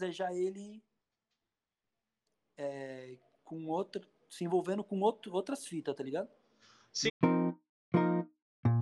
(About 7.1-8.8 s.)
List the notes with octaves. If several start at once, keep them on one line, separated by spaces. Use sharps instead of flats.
F3 C4 D#4 A#4
F3 A#3 D#4 A#4
A#2